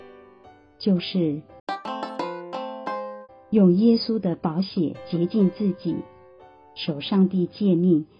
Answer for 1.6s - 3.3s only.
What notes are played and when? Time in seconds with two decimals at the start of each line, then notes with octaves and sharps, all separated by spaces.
1.69 G4
1.85 A3 C4
2.03 A4
2.19 F3 B4
2.53 A3 C4
2.86 G#3 C5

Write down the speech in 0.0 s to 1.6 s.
就是